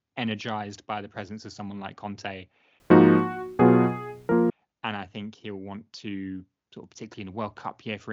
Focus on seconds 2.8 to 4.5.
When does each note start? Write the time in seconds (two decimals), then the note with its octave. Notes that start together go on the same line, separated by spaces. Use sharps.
2.90 G#2 F3 A#3 D#4 F#4
3.59 B2 F#3 B3 F4 G#4
4.29 F3 A#3 F4 A#4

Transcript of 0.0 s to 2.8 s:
energized by the presence of someone like Conte.